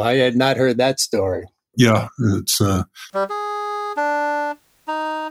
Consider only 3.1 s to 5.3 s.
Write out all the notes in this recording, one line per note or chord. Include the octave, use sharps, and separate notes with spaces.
G3
G#4
D4
D#4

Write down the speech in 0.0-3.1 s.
I had not heard that story. Yeah. It's, uh,